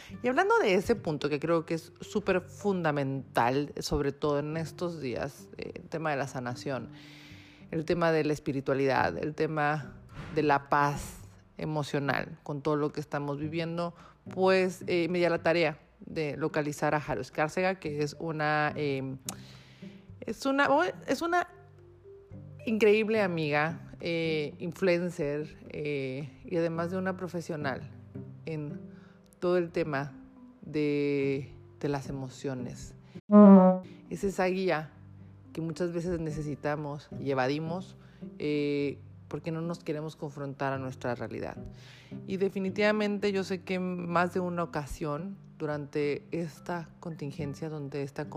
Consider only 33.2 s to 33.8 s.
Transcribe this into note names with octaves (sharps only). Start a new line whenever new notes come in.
G#3
G3
F#3